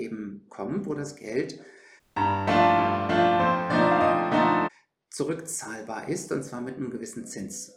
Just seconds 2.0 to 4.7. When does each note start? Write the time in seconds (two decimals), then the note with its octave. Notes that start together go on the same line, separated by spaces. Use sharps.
2.16 G2 A#5
2.47 F3 A3 D4 F4 A5
2.77 G2
3.09 F3 A3 D4 F4
3.39 F2 C5
3.70 D3 F3 A3 D#4 D5
3.91 F5
4.01 F2 D#5
4.31 D3 F3 A3 D#4